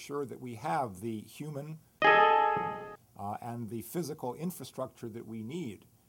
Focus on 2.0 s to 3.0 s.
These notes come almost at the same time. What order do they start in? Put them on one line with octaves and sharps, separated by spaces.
D#5 G#4 A4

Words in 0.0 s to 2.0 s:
sure that we have the human